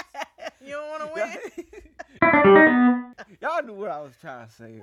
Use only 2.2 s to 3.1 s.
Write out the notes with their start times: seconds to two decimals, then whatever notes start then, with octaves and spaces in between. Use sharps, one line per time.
2.22 E4
2.33 D4
2.44 G3
2.56 D#4
2.67 B3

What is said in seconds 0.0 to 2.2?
you don't want to win.